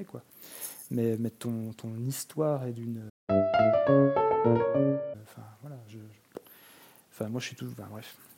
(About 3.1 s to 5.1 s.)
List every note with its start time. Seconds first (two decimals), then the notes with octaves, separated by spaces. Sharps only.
3.29 G2 E5
3.54 F5
3.58 A2 E5
3.73 D5
3.87 C#3 C#5
4.16 A4
4.31 A4
4.44 A#2 A#4
4.55 A#4
4.60 C#5
4.74 C#3 D5